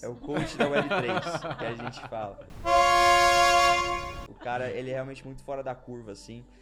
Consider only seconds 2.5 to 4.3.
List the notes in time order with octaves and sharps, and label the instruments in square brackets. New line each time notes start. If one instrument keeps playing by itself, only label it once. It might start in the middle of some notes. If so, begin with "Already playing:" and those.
[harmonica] F4 C#5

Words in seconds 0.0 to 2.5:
É o coach da Web3 que a gente fala.